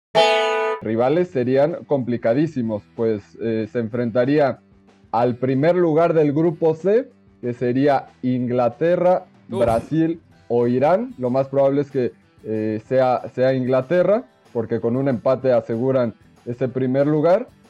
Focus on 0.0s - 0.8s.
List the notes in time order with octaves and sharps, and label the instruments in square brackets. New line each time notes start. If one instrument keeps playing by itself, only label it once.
[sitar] A3 B3 [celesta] E5 G#5 G7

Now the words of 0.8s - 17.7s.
rivales serían complicadísimos, pues eh, se enfrentaría al primer lugar del grupo C, que sería Inglaterra, Brasil o Irán. Lo más probable es que sea, sea Inglaterra porque con un empate aseguran ese primer lugar,